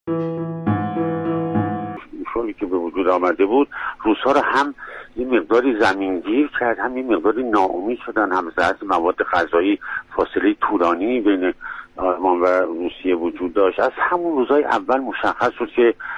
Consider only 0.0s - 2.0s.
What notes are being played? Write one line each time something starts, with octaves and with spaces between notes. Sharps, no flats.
E3
E3
G#2
E3
E3
G#2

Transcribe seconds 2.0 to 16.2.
شوری که به وجود آمده بود. روسا رو هم این مقداری زمینگیر کرد هم این مقداری ناامید شدن هم زرد مواد غذایی فاصله طولانی بین آلمان و روسیه وجود داشت. از همون روزهای اول مشخص شد که